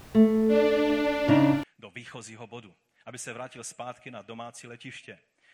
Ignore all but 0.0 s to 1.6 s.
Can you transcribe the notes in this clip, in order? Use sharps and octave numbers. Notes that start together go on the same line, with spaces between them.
A3
D4
C#3 D#4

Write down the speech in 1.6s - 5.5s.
do výchozího bodu, aby se vrátil zpátky na domácí letiště.